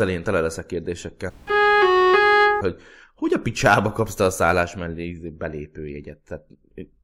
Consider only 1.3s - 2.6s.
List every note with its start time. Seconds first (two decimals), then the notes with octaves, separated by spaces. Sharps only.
1.49 G#4
1.82 F#4
2.14 G#4